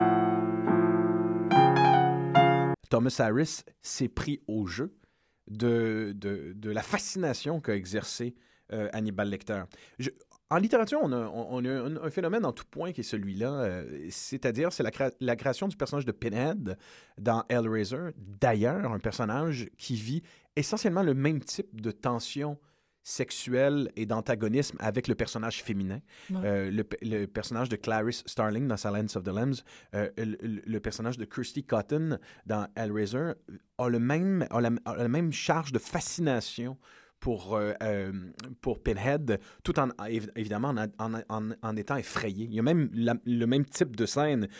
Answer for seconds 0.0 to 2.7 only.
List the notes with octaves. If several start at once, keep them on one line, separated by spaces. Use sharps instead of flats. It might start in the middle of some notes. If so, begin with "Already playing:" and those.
Already playing: A2 F3 F#5
A2 F3
C#3 F3 G5
G#5
G5
F#5
C#3 F3 F5